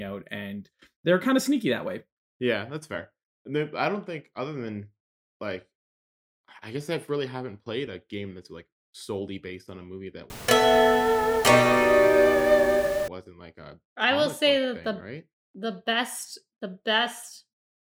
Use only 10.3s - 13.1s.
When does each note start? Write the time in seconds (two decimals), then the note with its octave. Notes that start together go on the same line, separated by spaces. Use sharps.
10.48 B3 A4 E5
11.45 B2 D#4 G4 D5